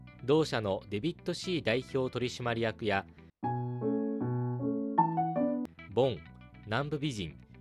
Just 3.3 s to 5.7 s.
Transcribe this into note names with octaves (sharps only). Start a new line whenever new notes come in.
B2 G#5
A3 C#4
B2
A3 C#4
E3 A5
F#5
B3 D4 D5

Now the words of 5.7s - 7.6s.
ボン南部美人